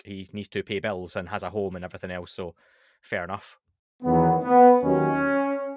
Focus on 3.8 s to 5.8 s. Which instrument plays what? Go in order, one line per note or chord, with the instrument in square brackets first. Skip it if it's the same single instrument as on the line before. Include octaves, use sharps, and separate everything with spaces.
[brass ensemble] E2 D#3 F#3 B3
B3
D#2 D#3 F#3 C#4